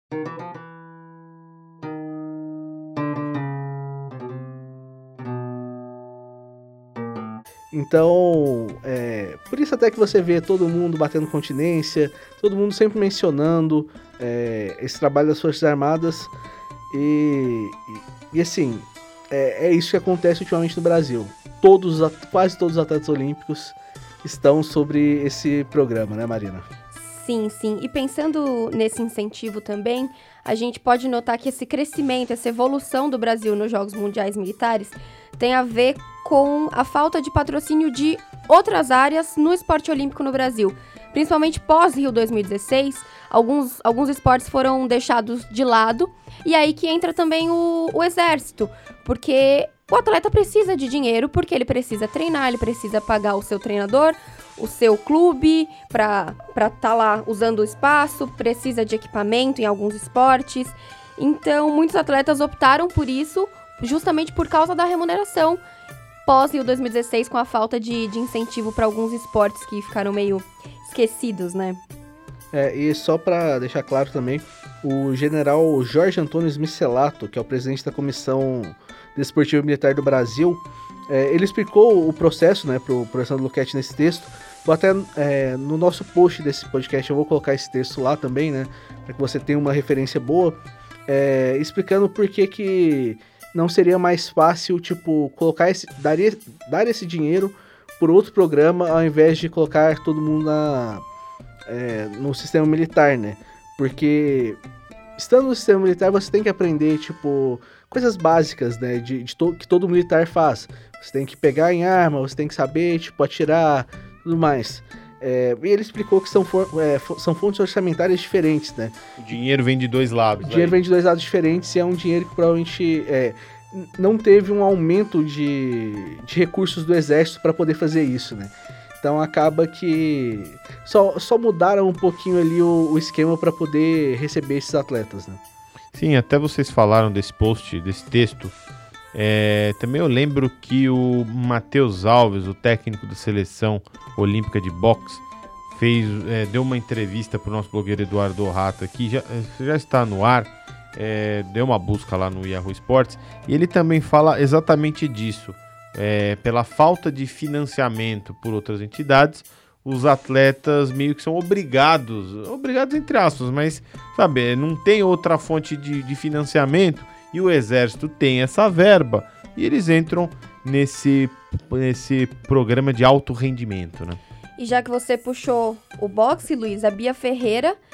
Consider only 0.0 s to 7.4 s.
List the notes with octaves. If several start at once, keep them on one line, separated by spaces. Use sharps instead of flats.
D#3
E3
F3
E3
D#3
D3
D3
C#3
C3
B2
C3
C3
B2
A#2
A2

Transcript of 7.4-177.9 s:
Então, é, por isso até que você vê todo mundo batendo continência, todo mundo sempre mencionando é, esse trabalho das Forças Armadas. E, e, e assim, é, é, isso que acontece ultimamente no Brasil. Todos, quase todos os atletas olímpicos estão sobre esse programa, né, Marina? Sim, sim. E pensando nesse incentivo também, a gente pode notar que esse crescimento, essa evolução do Brasil nos Jogos Mundiais Militares tem a ver com a falta de patrocínio de outras áreas no esporte olímpico no Brasil. Principalmente pós-Rio 2016, alguns, alguns esportes foram deixados de lado. E aí que entra também o, o exército, porque o atleta precisa de dinheiro porque ele precisa treinar, ele precisa pagar o seu treinador, o seu clube para estar tá lá usando o espaço, precisa de equipamento em alguns esportes. Então, muitos atletas optaram por isso justamente por causa da remuneração pós Rio 2016 com a falta de, de incentivo para alguns esportes que ficaram meio esquecidos, né? É, e só para deixar claro também, o general Jorge Antônio Smicelato, que é o presidente da Comissão Desportiva Militar do Brasil, é, ele explicou o processo né, para o professor Luquete nesse texto. Vou até é, no nosso post desse podcast eu vou colocar esse texto lá também, né? Para que você tenha uma referência boa, é, explicando por que, que não seria mais fácil, tipo, colocar esse. Daria, dar esse dinheiro por outro programa ao invés de colocar todo mundo na, é, no sistema militar, né? Porque estando no sistema militar você tem que aprender, tipo, coisas básicas, né? De, de to que todo militar faz. Você tem que pegar em arma, você tem que saber, tipo, atirar, tudo mais. É, e ele explicou que são, é, são fontes orçamentárias diferentes, né? O dinheiro vem de dois lados. O dinheiro aí. vem de dois lados diferentes e é um dinheiro que provavelmente é, não teve um aumento de, de recursos do exército para poder fazer isso, né? Então acaba que só, só mudaram um pouquinho ali o, o esquema para poder receber esses atletas, né? Sim, até vocês falaram desse post, desse texto. É, também eu lembro que o Matheus Alves, o técnico da seleção olímpica de boxe, fez, é, deu uma entrevista para o nosso blogueiro Eduardo Rato aqui, já, já está no ar é, deu uma busca lá no Yahoo Sports e ele também fala exatamente disso. É, pela falta de financiamento por outras entidades, os atletas meio que são obrigados, obrigados entre aspas, mas sabe, não tem outra fonte de, de financiamento e o exército tem essa verba e eles entram nesse, nesse programa de alto rendimento, né? E já que você puxou o boxe, Luiz, a Bia Ferreira,